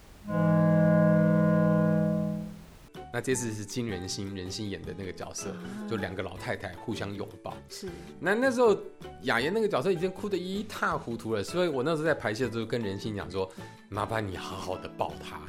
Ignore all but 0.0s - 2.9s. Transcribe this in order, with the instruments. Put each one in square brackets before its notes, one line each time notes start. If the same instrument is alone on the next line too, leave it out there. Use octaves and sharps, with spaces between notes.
[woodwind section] G#2 E3 G#3